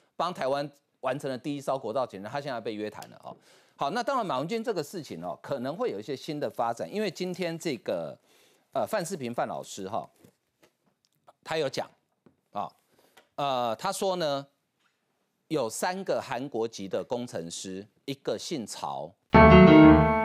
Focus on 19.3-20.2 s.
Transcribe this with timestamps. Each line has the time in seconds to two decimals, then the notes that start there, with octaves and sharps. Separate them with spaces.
19.34 D#2 A3
19.51 F#3
19.67 D#3
19.84 D#2